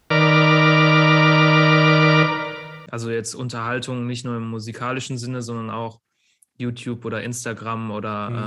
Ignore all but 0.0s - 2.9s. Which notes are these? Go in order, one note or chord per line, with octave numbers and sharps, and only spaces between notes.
D#3 A#4 B4 D5 D6 F6